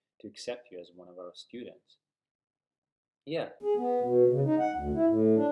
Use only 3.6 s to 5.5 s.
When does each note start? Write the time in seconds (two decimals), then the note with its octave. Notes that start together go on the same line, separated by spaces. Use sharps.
3.62 G#4
3.76 B3
4.01 B2
4.30 C#3
4.45 D#4
4.59 F#5
4.76 D2
4.95 E4
5.07 A2
5.36 D4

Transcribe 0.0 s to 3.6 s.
to accept you as one of our students. Yeah.